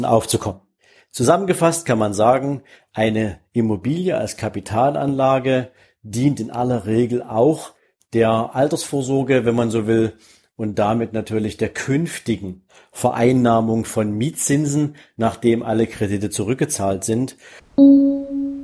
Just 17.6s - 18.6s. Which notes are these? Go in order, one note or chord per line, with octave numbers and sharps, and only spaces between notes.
C#4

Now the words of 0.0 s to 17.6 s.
aufzukommen. Zusammengefasst kann man sagen, eine Immobilie als Kapitalanlage dient in aller Regel auch der Altersvorsorge, wenn man so will, und damit natürlich der künftigen Vereinnahmung von Mietzinsen, nachdem alle Kredite zurückgezahlt sind